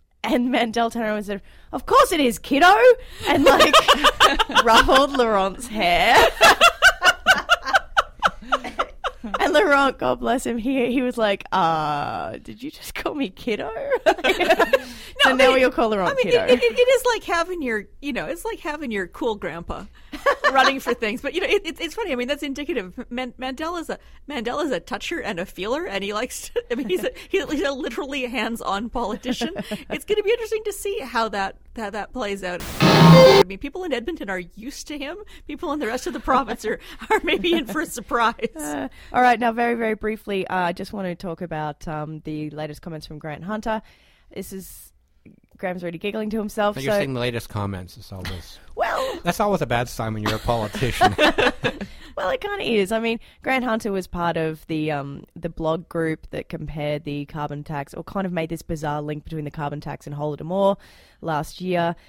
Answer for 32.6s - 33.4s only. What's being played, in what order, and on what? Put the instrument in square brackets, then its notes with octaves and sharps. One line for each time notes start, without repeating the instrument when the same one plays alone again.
[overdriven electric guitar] D#3 F#3
E2
C5
G4 A4